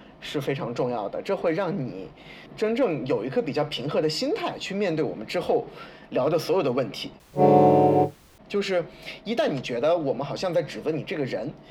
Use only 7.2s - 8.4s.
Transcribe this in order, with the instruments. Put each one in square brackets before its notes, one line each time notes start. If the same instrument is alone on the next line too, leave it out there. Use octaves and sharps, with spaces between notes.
[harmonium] G#2 D3 F#3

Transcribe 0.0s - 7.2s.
是非常重要的，这会让你真正有一颗比较平和的心态去面对我们之后聊的所有的问题。